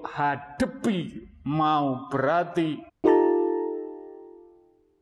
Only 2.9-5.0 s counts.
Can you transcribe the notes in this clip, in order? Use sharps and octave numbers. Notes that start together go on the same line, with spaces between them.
D#4 F4 G4 A4 A5 A#5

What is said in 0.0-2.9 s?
hadepi mau berarti